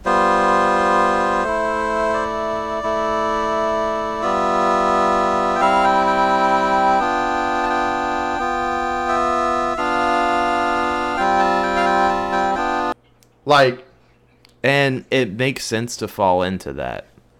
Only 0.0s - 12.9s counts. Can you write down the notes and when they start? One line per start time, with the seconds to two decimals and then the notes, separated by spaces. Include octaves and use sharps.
0.05 G3 B3 F4 C5
1.44 A3 E4
2.14 D5
2.83 A3 E4
4.22 G3 B3 F4 E5
5.56 G5
5.60 G3 C4 E4 F5
5.84 G5
6.07 G5
6.99 B3 D4 F4
7.63 A5
7.70 G5
8.39 B3 F4
9.08 E5
9.77 B3 D4 F4 F5
11.17 G3 C4 F4 G5
11.39 A5
11.63 G5
11.77 F5
11.86 G5
12.09 A5
12.32 G5
12.55 B3 D4 F4 G5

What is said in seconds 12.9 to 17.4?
Like, and it makes sense to fall into that.